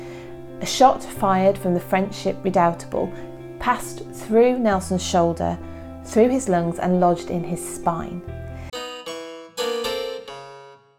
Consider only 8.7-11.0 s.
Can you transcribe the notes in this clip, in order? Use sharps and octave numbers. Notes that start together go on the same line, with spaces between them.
B3 D#4
E3 C#6
A#3 B3 D4 B4 G#5
C4 F4 A4 A#4 D5 A5
C#3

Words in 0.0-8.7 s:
A shot fired from the French ship Redoutable passed through Nelson's shoulder, through his lungs and lodged in his spine.